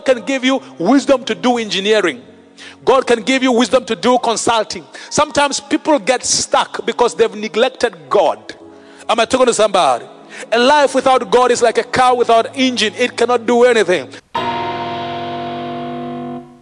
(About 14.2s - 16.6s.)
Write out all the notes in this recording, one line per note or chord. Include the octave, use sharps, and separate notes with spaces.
B1 B3 F4 A#5